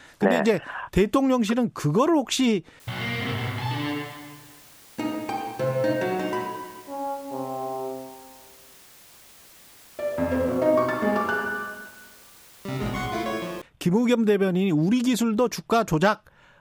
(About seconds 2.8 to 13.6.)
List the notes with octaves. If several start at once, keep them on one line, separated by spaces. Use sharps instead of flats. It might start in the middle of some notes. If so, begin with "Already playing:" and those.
B1 B2
A#3
G#2 C3
B2
G#5 A5
D4 A4
D#4
G5
C3
D#4
F#3
D#4
B5
C#4
C3
D5
F2
C4
B2
D#4
C#6
A6
G#3
D6
F#6
C3 G3
A1 B2 G#3
F#5 C6 C#6
A3 E4 F4
C#5
F3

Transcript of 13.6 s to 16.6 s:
김우겸 대변인이 우리 기술도 주가 조작